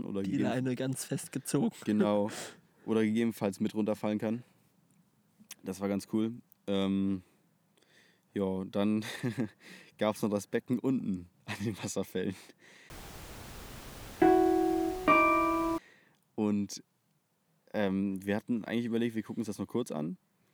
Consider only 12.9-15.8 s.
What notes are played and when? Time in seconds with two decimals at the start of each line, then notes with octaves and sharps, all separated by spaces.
14.22 E4 F#4
15.08 D#4 E4 D6